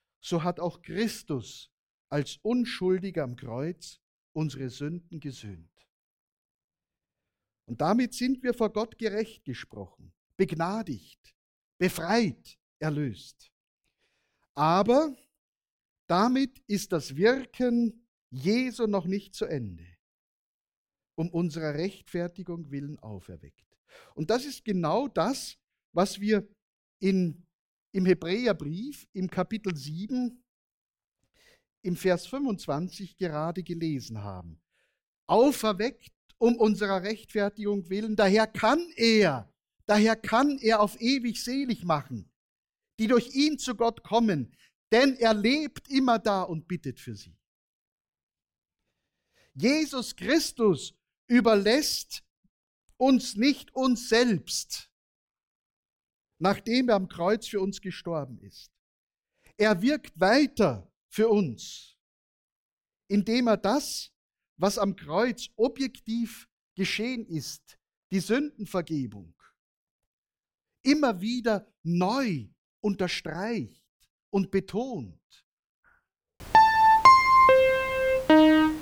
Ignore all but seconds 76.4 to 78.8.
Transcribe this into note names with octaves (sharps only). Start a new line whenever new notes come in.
A5
C6
C5
D#4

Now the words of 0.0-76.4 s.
so hat auch Christus als Unschuldiger am Kreuz unsere Sünden gesühnt. Und damit sind wir vor Gott gerecht gesprochen, begnadigt, befreit, erlöst. Aber damit ist das Wirken Jesu noch nicht zu Ende, um unserer Rechtfertigung willen auferweckt. Und das ist genau das, was wir in, im Hebräerbrief im Kapitel 7 im Vers 25 gerade gelesen haben. Auferweckt um unserer Rechtfertigung willen, daher kann er, daher kann er auf ewig selig machen die durch ihn zu Gott kommen, denn er lebt immer da und bittet für sie. Jesus Christus überlässt uns nicht uns selbst, nachdem er am Kreuz für uns gestorben ist. Er wirkt weiter für uns, indem er das, was am Kreuz objektiv geschehen ist, die Sündenvergebung, immer wieder neu unterstreicht und betont.